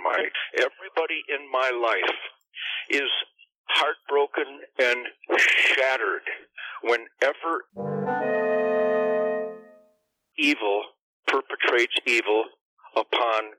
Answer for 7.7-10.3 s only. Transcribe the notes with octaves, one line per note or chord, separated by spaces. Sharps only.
G2 A#2 D3 G3
B3 C4 D4
F3 A3 B3 D#5